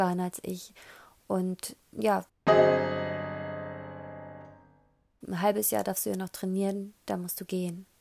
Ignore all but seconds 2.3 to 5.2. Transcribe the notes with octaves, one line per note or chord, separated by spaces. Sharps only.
G1 F#3 C4 G#4 D#5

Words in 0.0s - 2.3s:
waren als ich. Und ja,